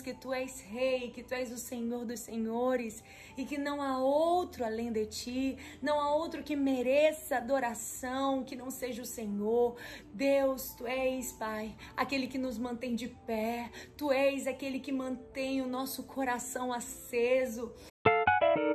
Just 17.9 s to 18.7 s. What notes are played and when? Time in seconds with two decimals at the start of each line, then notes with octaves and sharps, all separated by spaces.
18.06 A4 F5
18.27 F#5 G#5 F#6
18.41 E4 D5 E5 F5
18.56 D#4 A4 A#4 D5